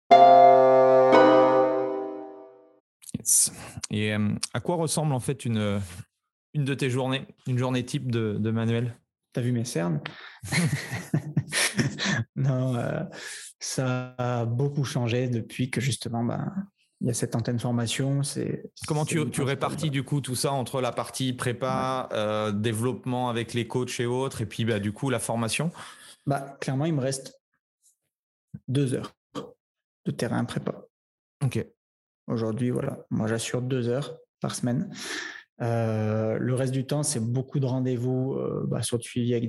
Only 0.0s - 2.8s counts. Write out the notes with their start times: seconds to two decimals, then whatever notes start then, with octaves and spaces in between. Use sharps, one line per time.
0.11 C3 F5
1.12 D#4 B4 B5